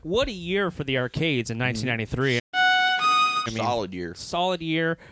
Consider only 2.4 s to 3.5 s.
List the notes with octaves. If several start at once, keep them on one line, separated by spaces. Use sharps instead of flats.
F#5
D#6